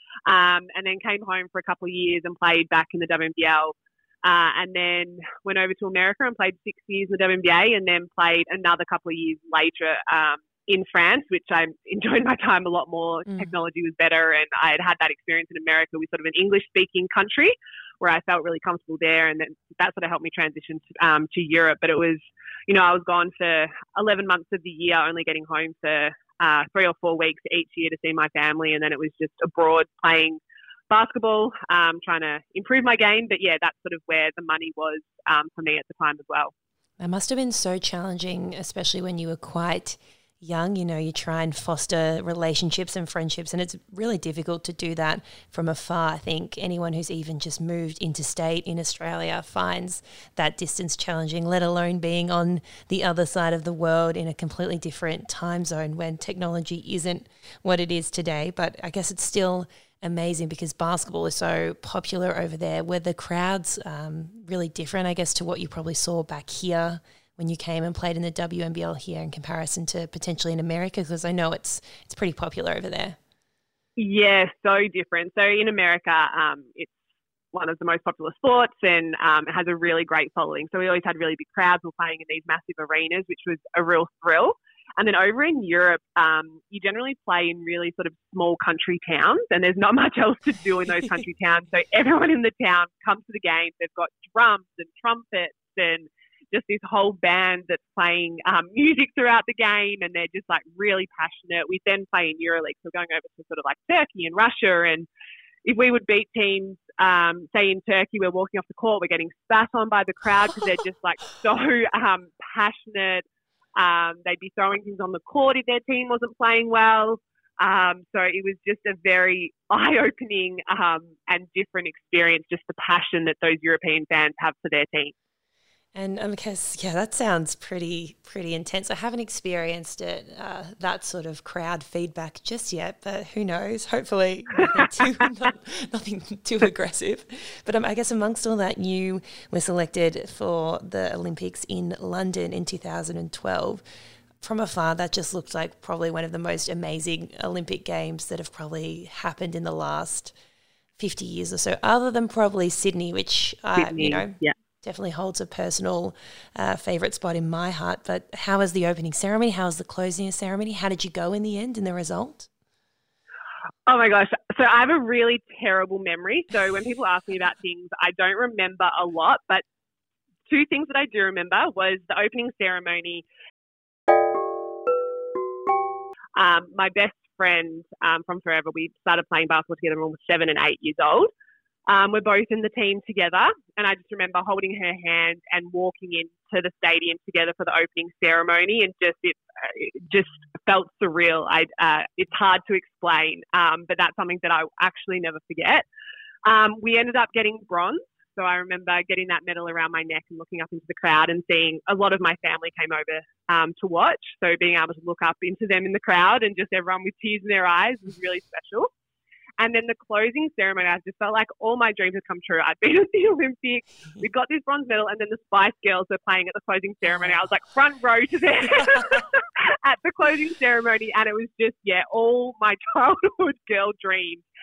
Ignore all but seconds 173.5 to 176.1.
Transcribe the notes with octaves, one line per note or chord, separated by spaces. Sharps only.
F4 A4 D5 D#5 F5 G5
G4
B4
F#4
G4 G5